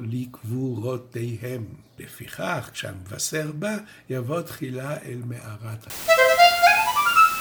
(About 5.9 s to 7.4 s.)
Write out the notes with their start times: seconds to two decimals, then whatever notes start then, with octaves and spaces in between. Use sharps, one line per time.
6.08 E5
6.17 C5
6.27 E5
6.37 F5
6.62 F5
6.67 G#5
6.77 A5
6.86 B5
6.96 D6
7.06 F6
7.15 E6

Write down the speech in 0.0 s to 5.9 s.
לקבורותיהם. לפיכך, כשהמבשר בא, יבוא תחילה אל מערת